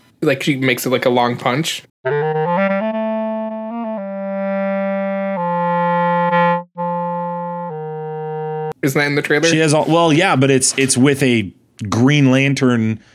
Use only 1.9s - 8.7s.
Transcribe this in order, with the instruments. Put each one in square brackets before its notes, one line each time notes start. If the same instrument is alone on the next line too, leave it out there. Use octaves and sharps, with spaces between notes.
[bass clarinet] C3
D3
D#3
D#3
F3
G3
G3
A3
A3
A3
A#3
A3
G3
F3
F3
F3
D#3